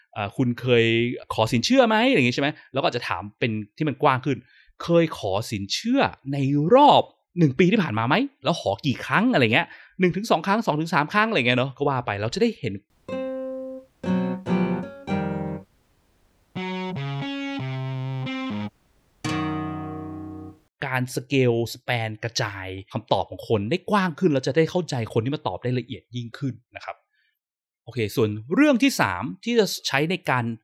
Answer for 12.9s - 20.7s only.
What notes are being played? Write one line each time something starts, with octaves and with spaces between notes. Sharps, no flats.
C4 C5
B2 F#3 C4
D2 B2 F3 F#3 B3 G4
C#4
F2 D#3 G3 G5
F#3
C#3
C#4
C3
C4
G#2
F#2 D#3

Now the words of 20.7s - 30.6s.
การสเกลสเปนกระจายคำตอบของคนได้กว้างขึ้น เราจะได้เข้าใจคนที่มาตอบได้ละเอียดยิ่งขึ้นนะครับโอเค ส่วนเรื่องที่สามที่จะใช้ในการ